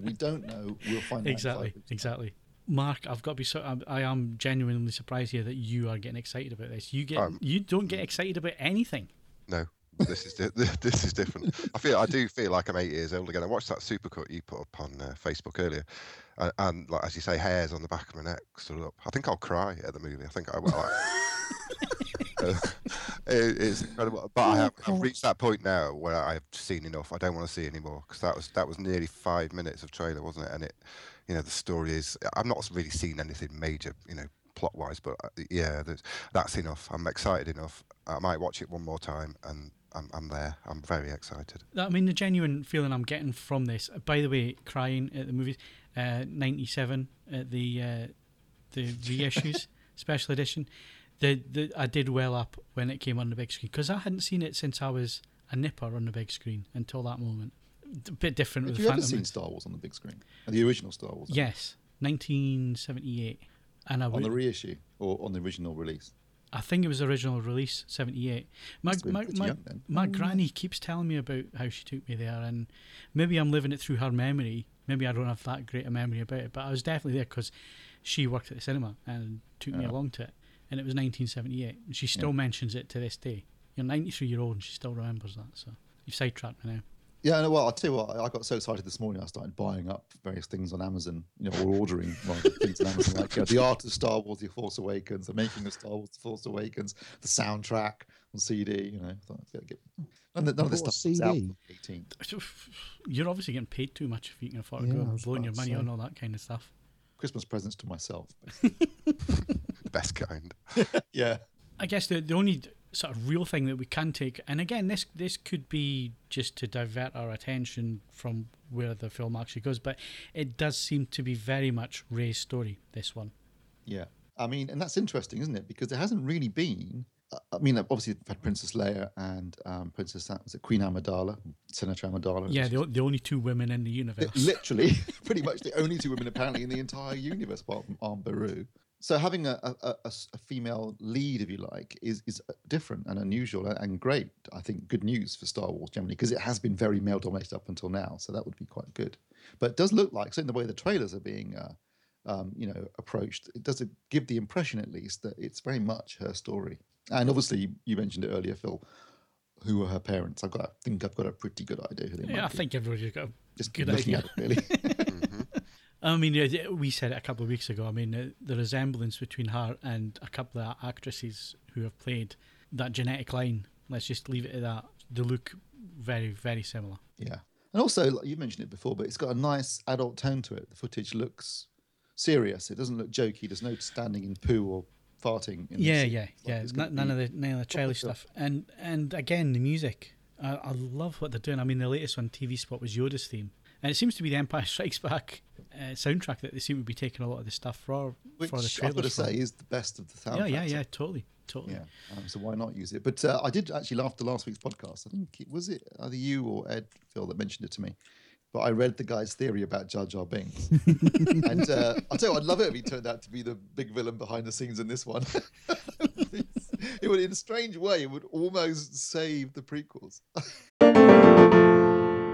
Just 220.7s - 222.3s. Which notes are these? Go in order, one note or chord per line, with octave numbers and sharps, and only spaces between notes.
A#3 D4
A3 C4
G3 A#3
F3 A3
F3 A3
F3 A3